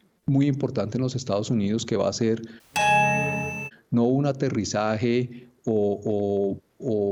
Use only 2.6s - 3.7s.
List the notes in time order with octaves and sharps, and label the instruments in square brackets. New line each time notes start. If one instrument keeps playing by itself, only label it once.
[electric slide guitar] F2 D#5 [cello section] C#3 G#3 A4 [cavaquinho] G#5 [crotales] E7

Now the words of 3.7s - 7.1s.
no un aterrizaje o,